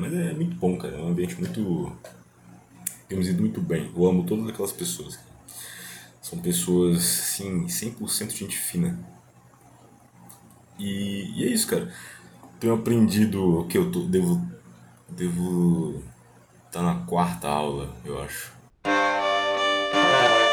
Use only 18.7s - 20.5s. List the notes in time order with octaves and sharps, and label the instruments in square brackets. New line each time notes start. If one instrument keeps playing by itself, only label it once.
[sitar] G2 [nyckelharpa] C5
[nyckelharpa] D5
D5
[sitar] G2 [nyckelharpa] D5
[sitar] F2
C3
A#2
A2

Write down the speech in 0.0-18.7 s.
Mas é muito bom, cara. É um ambiente muito. Temos ido muito bem. Eu amo todas aquelas pessoas. São pessoas, sim, 100% gente fina. E, e, é isso, cara. Tenho aprendido o que eu tô, devo. Devo. Tá na quarta aula, eu acho.